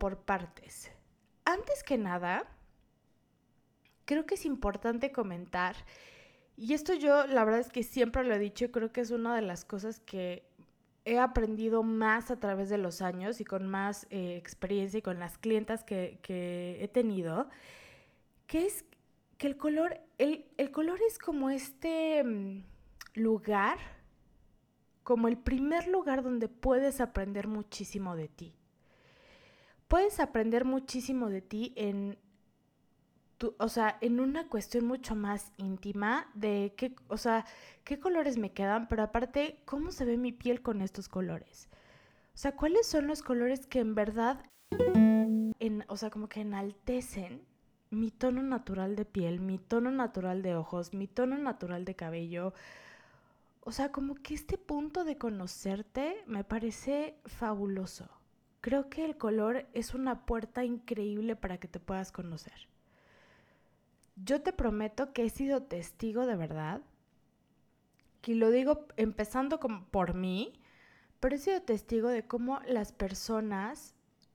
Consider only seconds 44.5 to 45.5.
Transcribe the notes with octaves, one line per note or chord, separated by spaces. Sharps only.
G#4
B4
F#4
A3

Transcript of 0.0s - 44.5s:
por partes. Antes que nada, creo que es importante comentar y esto yo, la verdad es que siempre lo he dicho y creo que es una de las cosas que he aprendido más a través de los años y con más eh, experiencia y con las clientas que, he tenido, que es que el color, el, el color es como este mm, lugar, como el primer lugar donde puedes aprender muchísimo de ti. Puedes aprender muchísimo de ti en o sea, en una cuestión mucho más íntima de qué, o sea, qué colores me quedan, pero aparte, cómo se ve mi piel con estos colores. O sea, cuáles son los colores que en verdad,